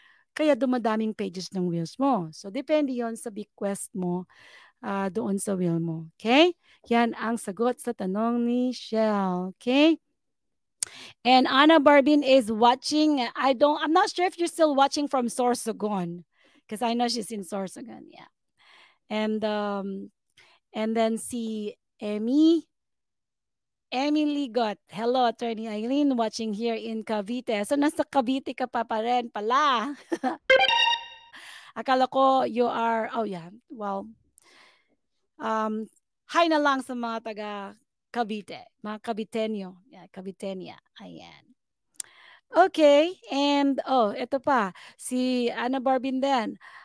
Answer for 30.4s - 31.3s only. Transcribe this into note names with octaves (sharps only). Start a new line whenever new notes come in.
C5
G5
A#5